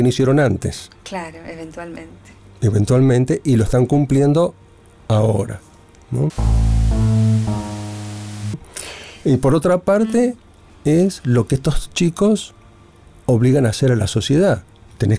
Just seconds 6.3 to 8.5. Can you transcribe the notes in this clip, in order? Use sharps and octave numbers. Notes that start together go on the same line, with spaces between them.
A1
A2
G#2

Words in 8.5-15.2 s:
Y por otra parte, es lo que estos chicos obligan a hacer a la sociedad. Tenés